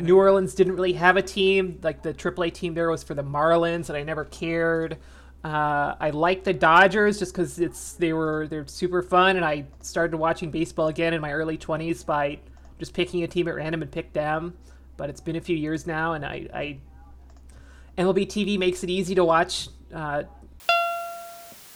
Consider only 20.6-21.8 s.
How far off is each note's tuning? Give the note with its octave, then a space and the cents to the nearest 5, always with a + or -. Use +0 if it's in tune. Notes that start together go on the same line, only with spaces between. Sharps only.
F5 -35